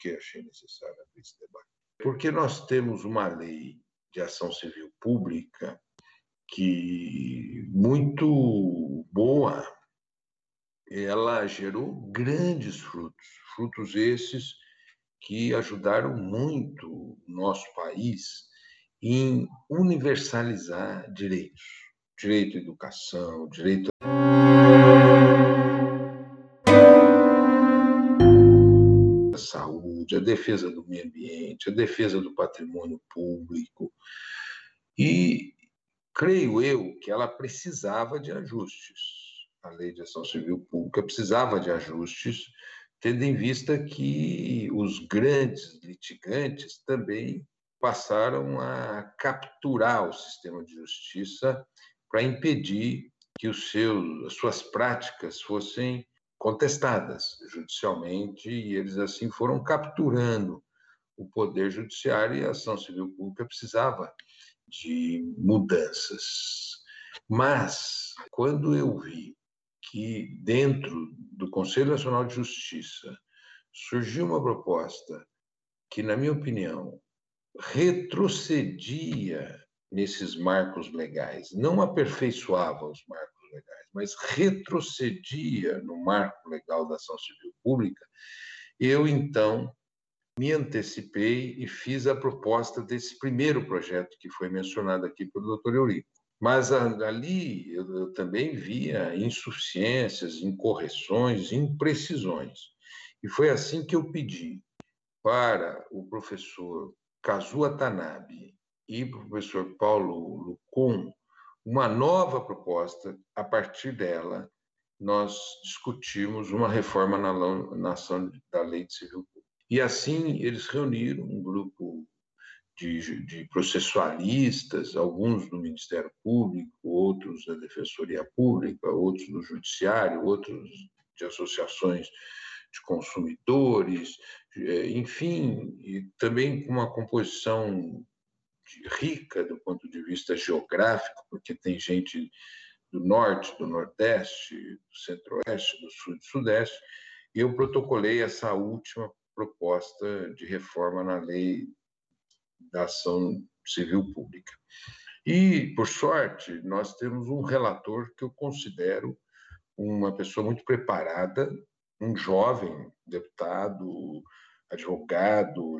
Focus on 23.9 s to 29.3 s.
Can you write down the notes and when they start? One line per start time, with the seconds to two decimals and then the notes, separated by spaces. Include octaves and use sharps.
24.06 C3 C#4
26.67 B3 C4 D4 D#4
28.20 G#1 F4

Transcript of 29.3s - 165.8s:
à saúde, a defesa do meio ambiente, a defesa do patrimônio público. E creio eu que ela precisava de ajustes. A lei de ação civil pública precisava de ajustes, tendo em vista que os grandes litigantes também passaram a capturar o sistema de justiça para impedir que os seus, as suas práticas fossem contestadas judicialmente e eles assim foram capturando o poder judiciário e a ação civil pública precisava de mudanças. Mas quando eu vi que dentro do Conselho Nacional de Justiça surgiu uma proposta que, na minha opinião, retrocedia nesses marcos legais, não aperfeiçoava os marcos legais, mas retrocedia no marco legal da ação civil pública, eu então me antecipei e fiz a proposta desse primeiro projeto que foi mencionado aqui pelo doutor Eurico. Mas ali eu, também via insuficiências, incorreções, imprecisões. E foi assim que eu pedi para o professor Kazuo Tanabe e o professor Paulo Lucon uma nova proposta. A partir dela, nós discutimos uma reforma na, na ação da Lei de Civil. E assim, eles reuniram um grupo de, de, processualistas, alguns do Ministério Público, outros da Defensoria Pública, outros do Judiciário, outros de associações de consumidores, é, enfim, e também com uma composição rica do ponto de vista geográfico, porque tem gente do norte, do nordeste, do centro-oeste, do sul e do sudeste, e eu protocolei essa última proposta de reforma na lei da ação civil pública. E, por sorte, nós temos um relator que eu considero uma pessoa muito preparada, um jovem deputado, advogado,